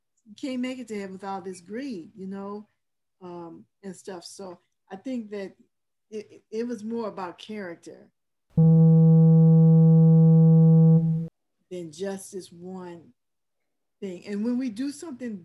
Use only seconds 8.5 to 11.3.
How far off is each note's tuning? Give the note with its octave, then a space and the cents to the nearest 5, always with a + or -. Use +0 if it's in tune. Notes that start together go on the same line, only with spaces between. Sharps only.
E3 -30